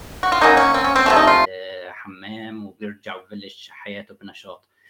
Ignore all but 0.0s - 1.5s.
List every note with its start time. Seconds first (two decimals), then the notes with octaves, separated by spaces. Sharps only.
0.23 F#4
0.32 F4
0.41 C#3 F#3 A#3 D#4
0.57 C#4
0.74 C4
0.84 C#4
0.95 C4
1.06 C3 F3 A3
1.16 D#4
1.27 F4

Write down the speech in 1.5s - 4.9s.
آه، حمام وبيرجع وببلش حياته بنشاط.